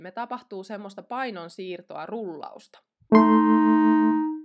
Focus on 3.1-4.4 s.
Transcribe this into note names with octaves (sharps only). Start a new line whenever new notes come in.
A3 D#4 C6